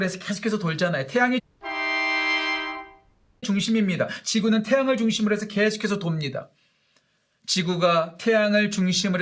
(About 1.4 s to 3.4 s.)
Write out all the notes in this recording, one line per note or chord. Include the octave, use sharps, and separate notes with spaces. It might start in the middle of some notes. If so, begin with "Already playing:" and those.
D#4 E4 G4 C6